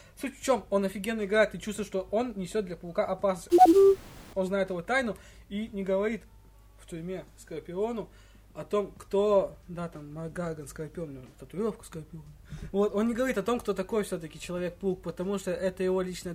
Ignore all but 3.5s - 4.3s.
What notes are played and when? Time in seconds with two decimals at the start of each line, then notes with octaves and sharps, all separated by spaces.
3.52 F4
3.59 F#5
3.67 E4
3.74 G4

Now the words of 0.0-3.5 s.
Суть в чем, он офигенно играет, ты чувствуешь, что он несет для паука опасность.